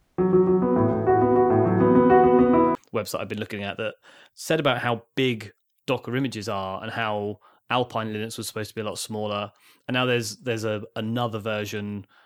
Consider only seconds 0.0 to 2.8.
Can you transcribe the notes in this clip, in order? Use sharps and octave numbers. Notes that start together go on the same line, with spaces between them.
F#3
F#3
F#3
B3
A2
A2
F#4
B3
F#4
A2
F#3
B3
B3
F#4
B3
B3
E4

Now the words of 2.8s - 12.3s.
website I've been looking at that said about how big Docker images are and how Alpine Linux was supposed to be a lot smaller. And now there's there's a another version